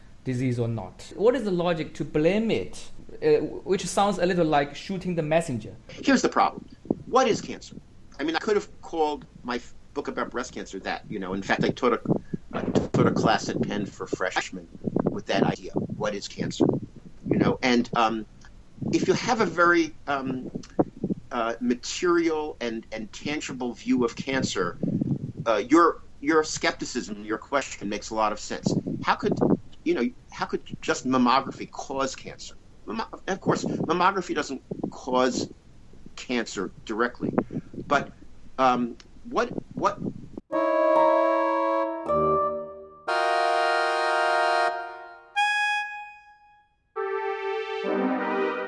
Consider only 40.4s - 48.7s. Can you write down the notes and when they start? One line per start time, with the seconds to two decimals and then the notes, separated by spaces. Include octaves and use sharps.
40.53 D#4 E4 C#5
40.96 E5 A#5
42.06 D#2 D5 E6
43.08 F4 F#4 A#4 D#5 F5 G5
45.37 G#5
46.95 G4 A4
47.83 G3 B3 C4 D#4
48.17 G4 A#4 B4 D#5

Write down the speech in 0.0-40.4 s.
disease or not. What is the logic to blame it uh, which sounds a little like shooting the messenger. Here's the problem. What is cancer? I mean, I could have called my book about breast cancer that. You know, in fact, I taught a, I taught a class at Penn for freshmen with that idea. What is cancer? You know, and um, if you have a very um, uh, material and, and tangible view of cancer, uh, your your skepticism, your question makes a lot of sense. How could you know? How could just mammography cause cancer? of course, mammography doesn't cause cancer directly, but um, what what